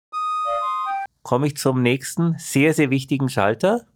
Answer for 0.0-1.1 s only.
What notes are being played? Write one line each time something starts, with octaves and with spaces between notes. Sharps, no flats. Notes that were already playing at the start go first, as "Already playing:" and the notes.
D#6
D5 F5
C6
G5